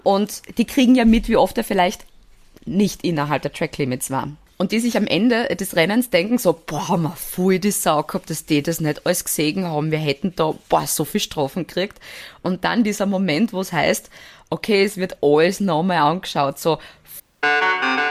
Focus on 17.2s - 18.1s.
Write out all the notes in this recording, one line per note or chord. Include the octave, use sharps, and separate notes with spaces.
D3
F#3
C3
D3